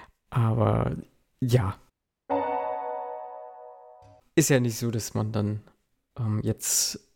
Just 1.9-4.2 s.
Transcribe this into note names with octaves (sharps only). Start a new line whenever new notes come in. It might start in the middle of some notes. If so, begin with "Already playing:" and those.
B4 C#5 D#5 F#5 A5 A#5